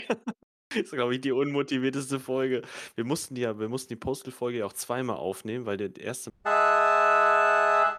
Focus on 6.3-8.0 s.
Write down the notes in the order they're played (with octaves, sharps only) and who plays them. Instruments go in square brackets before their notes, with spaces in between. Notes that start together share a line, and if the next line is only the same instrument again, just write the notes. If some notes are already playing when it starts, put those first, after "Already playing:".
[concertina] G#3 G#4 E5 F#5 A5